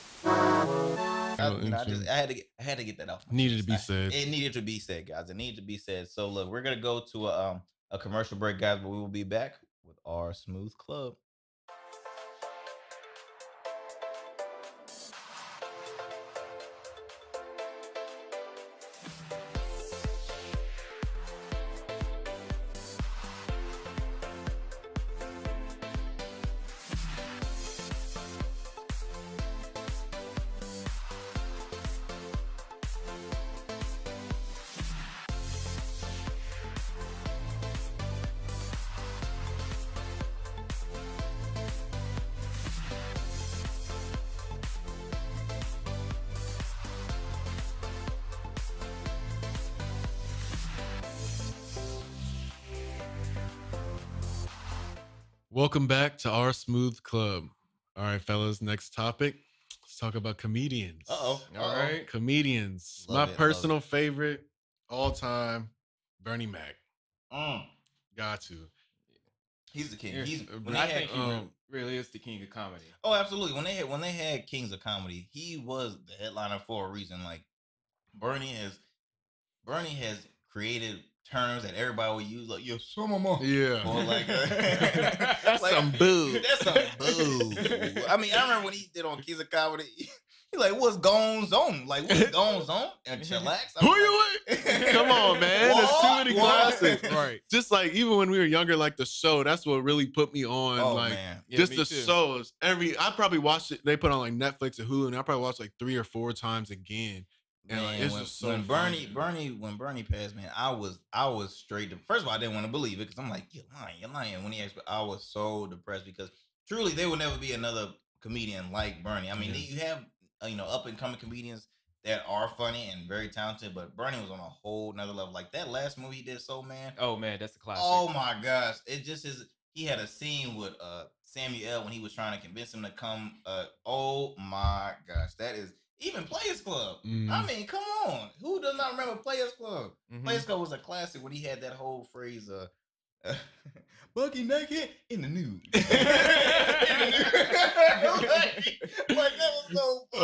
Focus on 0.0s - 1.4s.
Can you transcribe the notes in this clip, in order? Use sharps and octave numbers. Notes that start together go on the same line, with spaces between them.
G#2 D#3 F#3 D#4 E4 F#4
C#3 E3
F#3 A3 A5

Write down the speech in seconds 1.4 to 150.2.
I, you know, I just I had to get I had to get that off. Needed to be I- said. It needed to be said, guys. It needed to be said. So look, we're gonna go to a um a commercial break, guys, but we will be back with R Smooth Club. Welcome back to R Smooth Club. All right, fellas, next topic. Let's talk about comedians. Uh oh. All right. Comedians. Love My it, love personal favorite all time, Bernie Mac. Mm. Got to. He's the king. He's when but they I had, think he um, really is the king of comedy. Oh, absolutely. When they had when they had Kings of Comedy, he was the headliner for a reason. Like Bernie has Bernie has created terms that everybody would use, like "yo, some more." Yeah. Or like, That's like- some boo. That's some boo. I mean, I remember when he did on Kings of Comedy. He's like, "What's going on? Like, what's going on?" And chillax. Who you with? Come on, man. There's too many What? What? classics. Right. Just like even when we were younger, like the show, that's what really put me on. Oh like man. Yeah, just me the too. shows. Every I probably watched it. They put on like Netflix and Hulu, and I probably watched like three or four times again. Like, Man, it's when, just so when funny. Bernie, Bernie, when Bernie passed, man, I was, I was straight. To, first of all, I didn't want to believe it because I'm like, you're lying, you're lying. When he asked, I was so depressed because truly, there will never be another comedian like Bernie. I mean, Yeah. you have, you know, up and coming comedians that are funny and very talented, but Bernie was on a whole nother level. Like that last movie he did, So Man. Oh man, that's a classic. Oh my gosh, it just is. He had a scene with uh Samuel when he was trying to convince him to come. Uh, oh my gosh, that is even Players Club. Mm. I mean, come on, who does not remember Players Club? Mhm. Players Club was a classic when he had that whole phrase, uh, uh Bucky naked in the nude. In like, like, that was so funny.